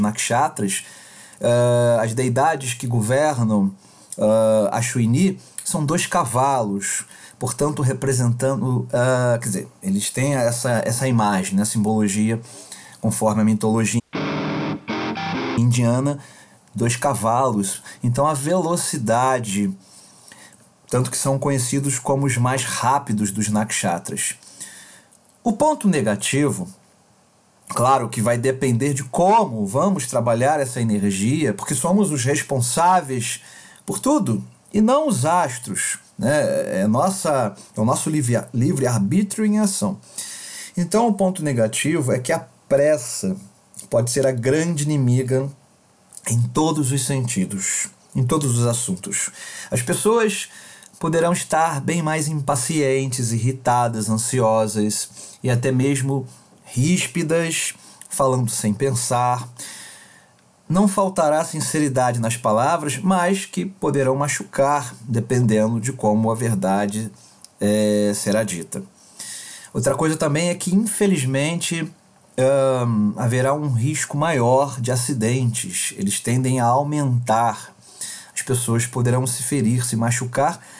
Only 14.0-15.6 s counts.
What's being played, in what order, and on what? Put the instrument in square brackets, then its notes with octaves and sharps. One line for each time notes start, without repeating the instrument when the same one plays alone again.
[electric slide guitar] D3 D#3 G3 A3 C#4 D#4
A3 D4 D#4 F4 G4
G2 E3 G5
C4 E4 F4 G4 G#4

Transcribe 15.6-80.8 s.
indiana, dois cavalos. Então a velocidade, tanto que são conhecidos como os mais rápidos dos nakshatras. O ponto negativo, claro que vai depender de como vamos trabalhar essa energia, porque somos os responsáveis por tudo e não os astros. Né? É, nossa, é o nosso livre, livre arbítrio em ação. Então, o ponto negativo é que a pressa pode ser a grande inimiga em todos os sentidos, em todos os assuntos. As pessoas poderão estar bem mais impacientes, irritadas, ansiosas e até mesmo ríspidas, falando sem pensar, não faltará sinceridade nas palavras, mas que poderão machucar, dependendo de como a verdade é, será dita. Outra coisa também é que, infelizmente, um, haverá um risco maior de acidentes. Eles tendem a aumentar. As pessoas poderão se ferir, se machucar